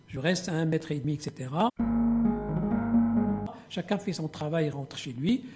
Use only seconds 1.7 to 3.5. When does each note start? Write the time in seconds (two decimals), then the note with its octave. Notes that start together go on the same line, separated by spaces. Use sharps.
1.79 G#1 G#2 A#3
2.25 G#3
2.49 D#3
2.56 F#3
2.63 G#3
2.70 G#1 G#2 A#3
2.94 A#3
3.16 G#3
3.28 G#3